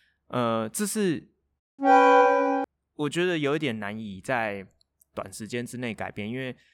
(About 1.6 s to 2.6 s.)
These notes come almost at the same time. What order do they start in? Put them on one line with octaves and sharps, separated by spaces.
C#4 G5 B4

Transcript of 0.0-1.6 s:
呃，这是